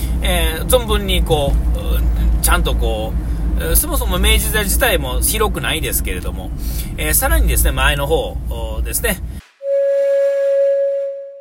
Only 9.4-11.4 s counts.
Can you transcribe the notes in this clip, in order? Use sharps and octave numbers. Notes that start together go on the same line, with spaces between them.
C#5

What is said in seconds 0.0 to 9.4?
え、存分にこう、ちゃんとこう、そもそも明治座自体も広くないですけれども、えー、さらにですね、前の方ですね、